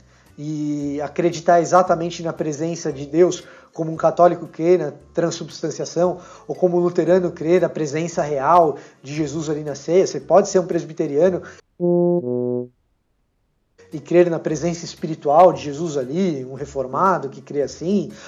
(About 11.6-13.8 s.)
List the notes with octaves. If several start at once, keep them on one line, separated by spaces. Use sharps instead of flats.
F3
B2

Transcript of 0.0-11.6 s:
e acreditar exatamente na presença de Deus, como um católico crê na transubstanciação, ou como um luterano crê na presença real de Jesus ali na ceia. Você pode ser um presbiteriano